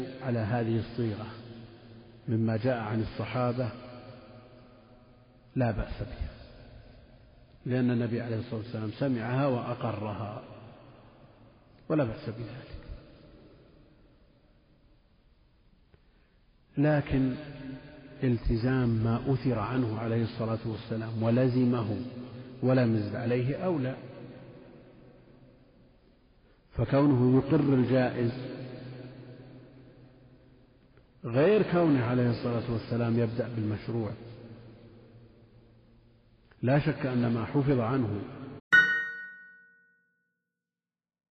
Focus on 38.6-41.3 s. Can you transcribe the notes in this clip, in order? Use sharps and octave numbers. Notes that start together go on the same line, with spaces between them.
F#6 A#6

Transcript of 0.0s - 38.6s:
على هذه الصيغة مما جاء عن الصحابة لا بأس بها. لأن النبي عليه الصلاة والسلام سمعها وأقرها. ولا بأس بذلك. لكن التزام ما أثر عنه عليه الصلاة والسلام ولزمه ولم يزد عليه أولى فكونه يقر الجائز غير كونه عليه الصلاة والسلام يبدأ بالمشروع. لا شك أن ما حفظ عنه